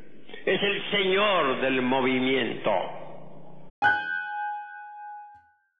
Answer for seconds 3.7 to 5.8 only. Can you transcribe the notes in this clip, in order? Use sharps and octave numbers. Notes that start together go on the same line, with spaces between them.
G#5 F#6 G6